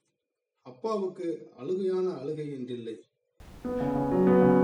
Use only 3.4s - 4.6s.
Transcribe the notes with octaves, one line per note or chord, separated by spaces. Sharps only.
B3
C#3
C#3
F#3
B3
C#3